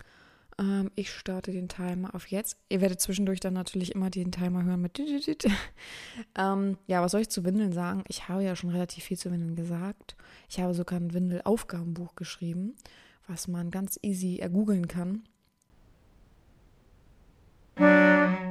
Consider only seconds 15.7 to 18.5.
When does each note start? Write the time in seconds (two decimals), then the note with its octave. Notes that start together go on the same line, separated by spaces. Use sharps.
17.79 F#3 D4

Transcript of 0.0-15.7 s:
Ähm, ich starte den Timer auf jetzt. Ihr werdet zwischendurch dann natürlich immer den Timer hören mit. ähm, ja, was soll ich zu Windeln sagen? Ich habe ja schon relativ viel zu Windeln gesagt. Ich habe sogar ein Windelaufgabenbuch geschrieben, was man ganz easy ergoogeln kann.